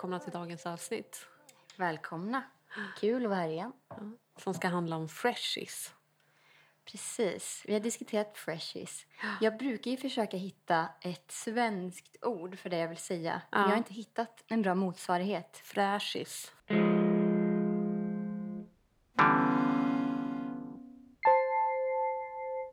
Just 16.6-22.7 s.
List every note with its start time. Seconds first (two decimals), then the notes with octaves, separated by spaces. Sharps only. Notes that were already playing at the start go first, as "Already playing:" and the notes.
16.70 F3 G#3
19.19 D3 E3 G3 B3 C#4 F4
21.23 C5 A5 C7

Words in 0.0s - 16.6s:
Välkomna till dagens avsnitt Välkomna. Kul att vara här igen. som ska handla om freshies. Precis. Vi har diskuterat freshies. Jag brukar ju försöka hitta ett svenskt ord för det jag vill säga. Men jag har inte hittat en bra motsvarighet. Fräschis.